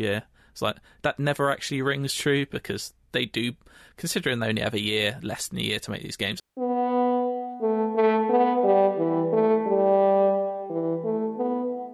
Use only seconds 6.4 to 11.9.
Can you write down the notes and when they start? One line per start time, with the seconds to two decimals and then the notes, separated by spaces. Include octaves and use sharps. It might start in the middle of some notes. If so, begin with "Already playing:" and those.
6.59 B3
7.61 A3
7.95 A3
8.29 B3
8.64 G3
8.98 E3
9.32 A3
9.67 G3
10.70 E3
11.04 A3
11.38 B3